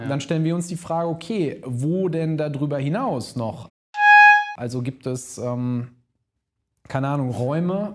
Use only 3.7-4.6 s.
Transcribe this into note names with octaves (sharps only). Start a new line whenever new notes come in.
G#5